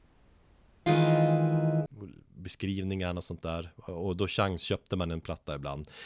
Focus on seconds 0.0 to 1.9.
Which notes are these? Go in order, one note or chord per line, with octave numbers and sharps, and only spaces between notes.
D#3 E3 G#3 D#4 F4 F5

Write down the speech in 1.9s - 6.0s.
beskrivningarna och sånt där. Och då chansköpte man en platta ibland.